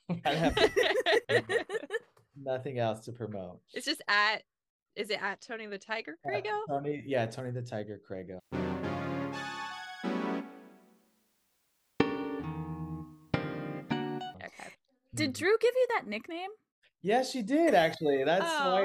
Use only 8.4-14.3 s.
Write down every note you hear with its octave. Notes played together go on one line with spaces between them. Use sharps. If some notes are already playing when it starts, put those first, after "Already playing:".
F2 C3 D#3 F#3 D4
G2 C#3 F3 G#3 C#4 F4
G#5 A5 C#6 D#6 F#6 A6
F#5 G#6
F#3 G3 A3 B3 C#4 E4
C#4 D4 G4 A4 A#4
E2 D#3
D3 D#3 F3 G3 A#3 C4
D3 A#3 D4 F#4 F#5
F#5